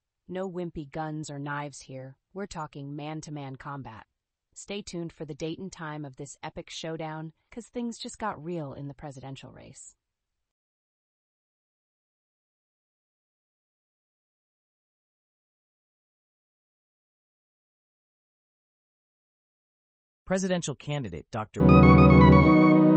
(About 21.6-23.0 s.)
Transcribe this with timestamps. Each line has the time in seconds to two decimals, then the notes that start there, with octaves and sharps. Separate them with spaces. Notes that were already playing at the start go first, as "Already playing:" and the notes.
Already playing: D#2 C#3 F#3 B3
21.69 D#6
21.83 C#6
21.98 D#6
22.10 C#6
22.21 B5
22.32 C#6
22.43 D#3 F#3 B3 D#4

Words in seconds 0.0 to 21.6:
No wimpy guns or knives here. We're talking man-to-man combat. Stay tuned for the date and time of this epic showdown, cause things just got real in the presidential race. Presidential candidate Dr.